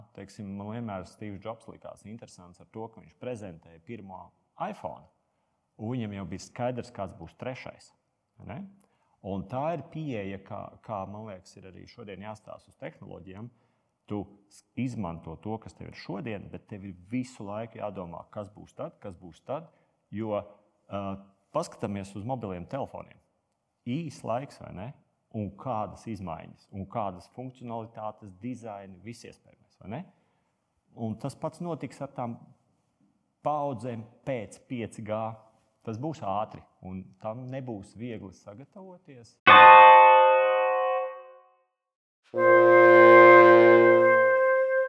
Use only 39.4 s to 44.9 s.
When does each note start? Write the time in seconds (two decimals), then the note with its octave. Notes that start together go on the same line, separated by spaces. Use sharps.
39.47 F#4 C5 D#5 A5
42.35 A#2 C5